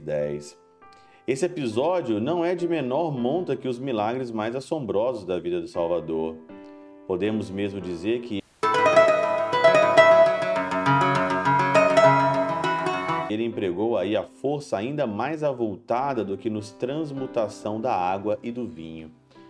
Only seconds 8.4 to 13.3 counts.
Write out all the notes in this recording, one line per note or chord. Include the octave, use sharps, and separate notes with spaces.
A2 A4
A2 B4
D#5
F#3 E5
F#3 D#5
A2
A2
F#3 B4
F#3 E5
D#5
A2
A2 E5
F#3
F#3
F#3
F#2
F#2
C#3
F#3
F#2
F#2
C#3
F#3
F#2 D#5
F#2
E5
C#3
F#2
F#2
E3
E3 F#4
F#2
F#4
F#2
E3